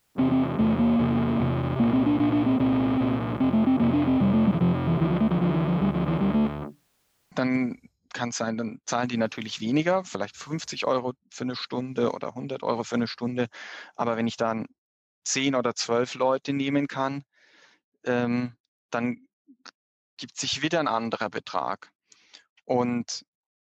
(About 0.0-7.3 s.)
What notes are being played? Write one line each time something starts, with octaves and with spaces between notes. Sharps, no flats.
E2 C3 C4
C4
E2 C3 A3
A#3
E2 C3
E2 C3
C2 A#2 A#3
C4
D4
C2 A#2 D4
D4
C4
C2 A#2 C4
C2 A#2
F2 C3 C4
A3
C4
F2 C3 A#3
D4
C4
F2 C3 G3
A3
G3
E3
F2 C3 F3
E3
D2 D3 E3
F3
A3
F3
D2 D3 F3
E3
F3
D2 D3 G3
F3
E3
D2 D3 G3
A3